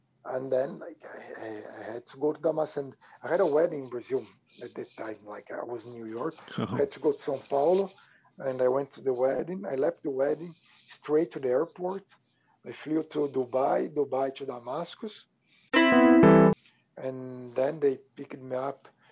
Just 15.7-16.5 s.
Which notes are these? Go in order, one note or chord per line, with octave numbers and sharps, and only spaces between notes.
C4 E4
B3
E3 G3 A4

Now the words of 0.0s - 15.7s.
And then like I, I had to go to Damascus, and I had a wedding in Brazil at that time. Like I was in New York, uh-huh. I had to go to São Paulo, and I went to the wedding. I left the wedding straight to the airport. I flew to Dubai, Dubai to Damascus,